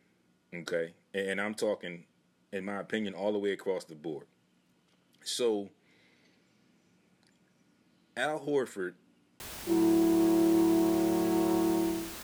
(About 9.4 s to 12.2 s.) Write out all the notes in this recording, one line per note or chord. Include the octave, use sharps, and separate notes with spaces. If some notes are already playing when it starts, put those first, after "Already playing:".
A2 F#3 E4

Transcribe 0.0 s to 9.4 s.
Okay, and I'm talking, in my opinion, all the way across the board. So, Al Horford